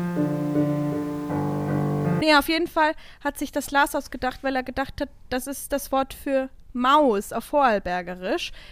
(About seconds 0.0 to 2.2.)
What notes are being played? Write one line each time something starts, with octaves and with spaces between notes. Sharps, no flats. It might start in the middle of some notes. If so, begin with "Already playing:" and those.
Already playing: F3
D3
D3
D3
G1
G1
F3